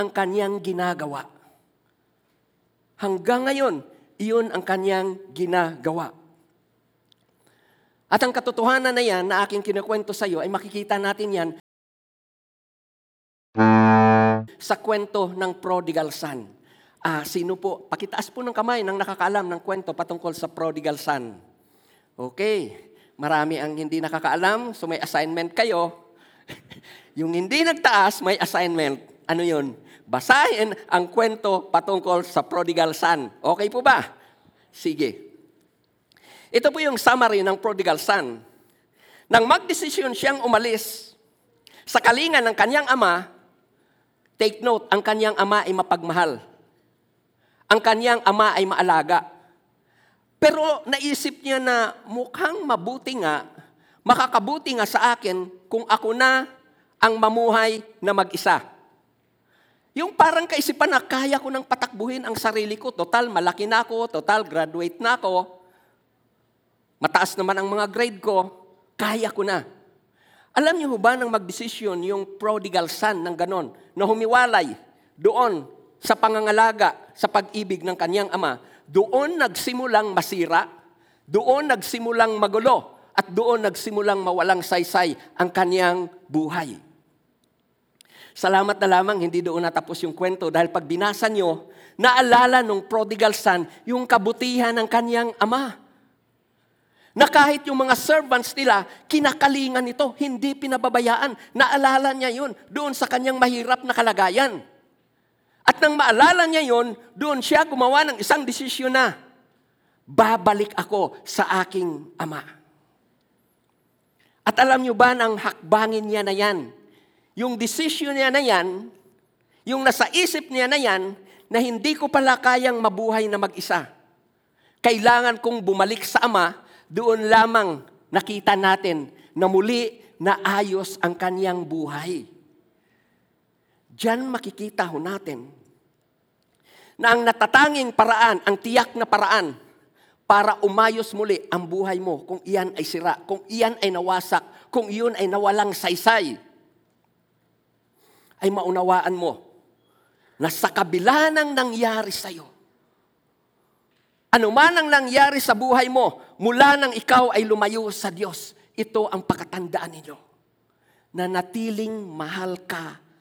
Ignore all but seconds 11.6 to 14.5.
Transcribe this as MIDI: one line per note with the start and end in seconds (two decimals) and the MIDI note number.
13.57 14.39 45